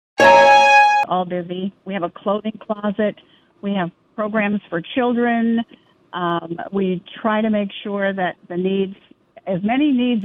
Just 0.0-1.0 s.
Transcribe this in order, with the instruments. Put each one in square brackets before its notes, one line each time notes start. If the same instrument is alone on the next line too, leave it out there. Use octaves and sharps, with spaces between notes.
[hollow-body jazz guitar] C#5 E5 A#5 [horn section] G#5